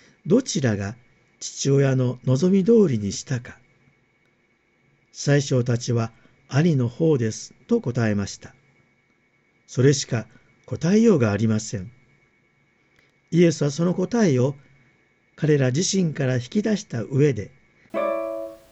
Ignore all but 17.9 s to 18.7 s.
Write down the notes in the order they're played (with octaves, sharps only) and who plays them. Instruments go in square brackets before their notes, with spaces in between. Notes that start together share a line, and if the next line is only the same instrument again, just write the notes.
[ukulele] E4 C#5 D5